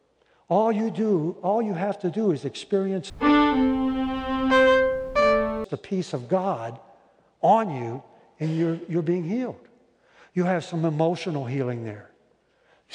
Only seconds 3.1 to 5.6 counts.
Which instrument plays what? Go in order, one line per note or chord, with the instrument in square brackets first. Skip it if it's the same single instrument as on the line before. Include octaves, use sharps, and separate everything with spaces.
[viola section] D4 [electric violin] A4
[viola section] C4
[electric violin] C5
[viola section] A3 [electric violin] D5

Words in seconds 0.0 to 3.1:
All you do, all you have to do is experience